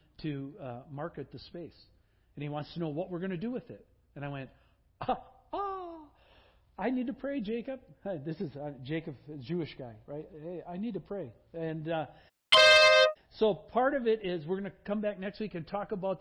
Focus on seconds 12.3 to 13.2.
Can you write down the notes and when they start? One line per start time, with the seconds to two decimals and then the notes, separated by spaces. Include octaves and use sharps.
12.55 C5 D#5 C6